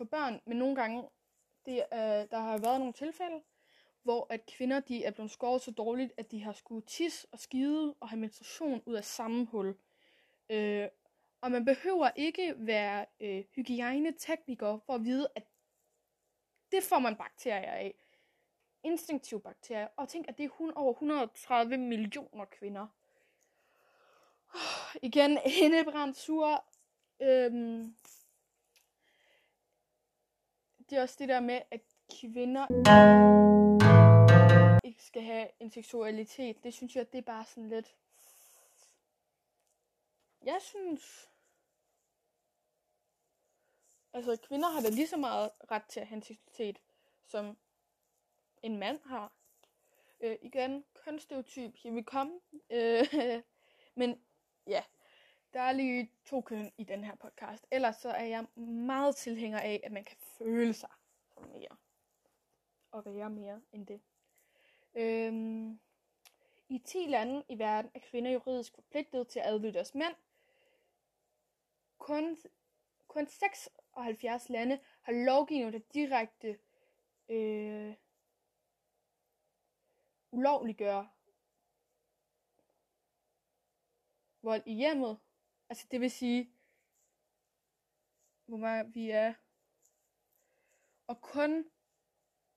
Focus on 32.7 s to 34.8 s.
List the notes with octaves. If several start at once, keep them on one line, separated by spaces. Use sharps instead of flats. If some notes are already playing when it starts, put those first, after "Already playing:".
Already playing: F2 B3
G#3
A2 E3
F3
F3